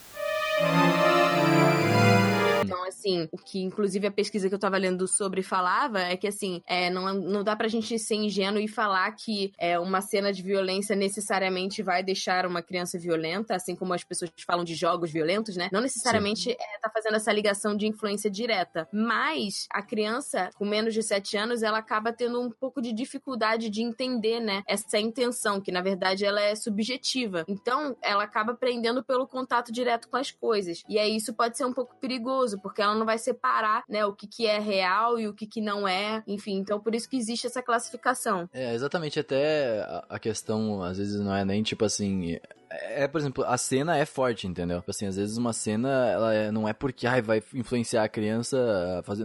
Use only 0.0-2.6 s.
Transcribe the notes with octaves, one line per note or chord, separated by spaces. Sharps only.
D5 D#5
E3 F3 C#4 A5 C6 D#6
F4 D5 D#5 E6
D3 F3 E4 D7
A2 G3 B4 F5 C7 D#7
G#4 A#4 D5